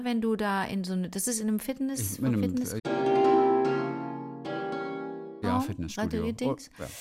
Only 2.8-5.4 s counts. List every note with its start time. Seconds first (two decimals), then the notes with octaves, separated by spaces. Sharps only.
2.85 C3 G3 A#3 C#4
3.06 G4
3.15 F4
3.24 C4 E4
3.64 C#3 F3 A#3 C#4 F4
4.45 E3 G3 A#3 C#4
4.72 C#4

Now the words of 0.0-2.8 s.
Wenn du da in so eine, das ist in einem Fitness, Ich- in einem, Fitnessraum,